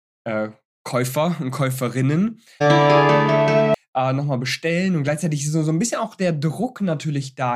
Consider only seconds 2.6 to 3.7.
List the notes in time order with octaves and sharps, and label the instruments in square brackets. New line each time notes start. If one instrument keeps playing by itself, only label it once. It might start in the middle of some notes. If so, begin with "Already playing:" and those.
Already playing: [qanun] D3 [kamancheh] D5
[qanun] E4
G#4
A3
[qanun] A3 [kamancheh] E5
[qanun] A3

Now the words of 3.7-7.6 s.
äh, nochmal bestellen und gleichzeitig ist so, so ein bisschen auch der Druck natürlich da,